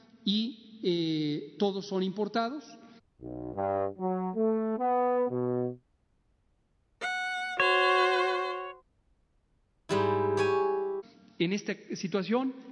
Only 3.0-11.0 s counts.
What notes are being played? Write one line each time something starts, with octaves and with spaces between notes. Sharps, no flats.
B1
G2
F#3
A3
B3
B2
F#5
F#4 C5 C#5
G#2 G3 E4
G4 C#5 G#5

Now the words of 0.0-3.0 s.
y eh, todos son importados.